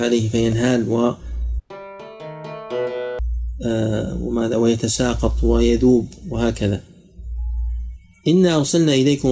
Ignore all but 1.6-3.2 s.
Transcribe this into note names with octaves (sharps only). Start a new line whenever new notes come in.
G3
A3
D#3
A3
B2
B2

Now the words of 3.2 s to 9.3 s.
آه، وماذا ويتساقط ويذوب وهكذا. إنا أرسلنا إليكم